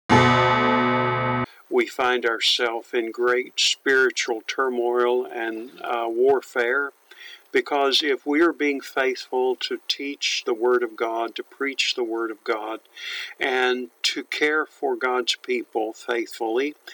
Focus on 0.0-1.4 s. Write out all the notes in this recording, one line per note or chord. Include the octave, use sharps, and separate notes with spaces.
D2 B2 A4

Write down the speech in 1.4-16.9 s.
we find ourselves in great spiritual turmoil and uh, warfare. Because if we are being faithful to teach the Word of God, to preach the Word of God, and to care for God's people faithfully,